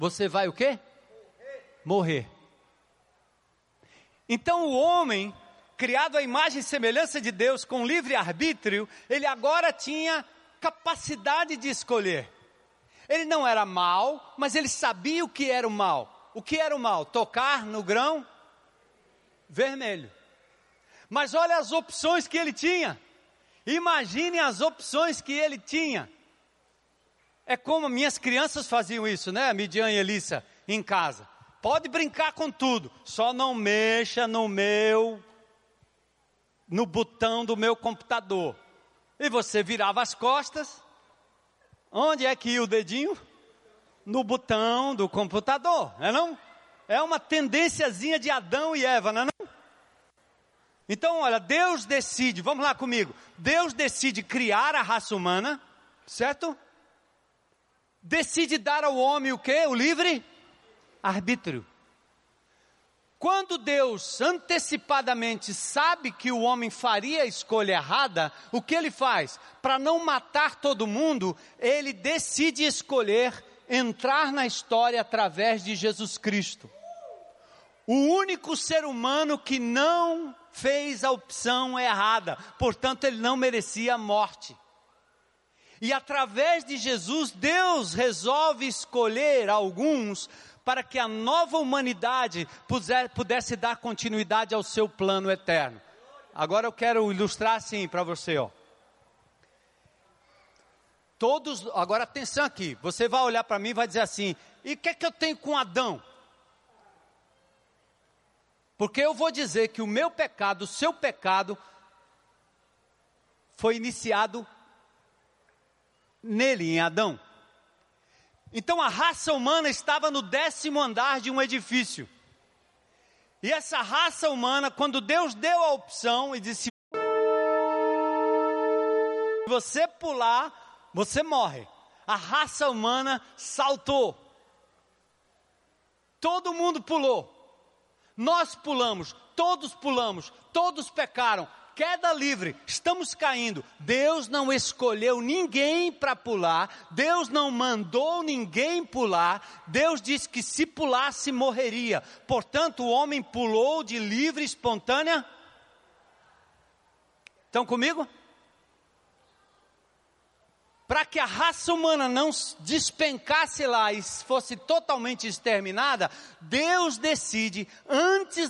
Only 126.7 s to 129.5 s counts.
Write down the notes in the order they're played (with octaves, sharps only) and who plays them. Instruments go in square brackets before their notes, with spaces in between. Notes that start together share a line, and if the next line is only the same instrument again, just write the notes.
[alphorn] D#4 [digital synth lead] A4